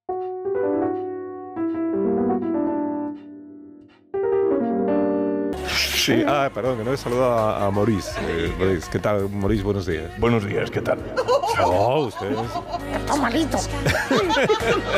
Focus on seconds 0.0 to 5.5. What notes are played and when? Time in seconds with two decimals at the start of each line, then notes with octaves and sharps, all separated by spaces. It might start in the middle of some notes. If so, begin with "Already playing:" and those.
0.09 F#4
0.45 G4
0.55 B4
0.63 D4
0.73 E4
0.82 F#4
1.56 E4
1.74 E4
1.93 G3
2.05 A#3
2.17 B3
2.29 F#4
2.42 E4
2.54 D4
2.67 D4
4.14 G4
4.23 A#4
4.32 G4
4.42 E4
4.51 C#4
4.60 A#3
4.70 G3
4.79 A#3
4.88 D4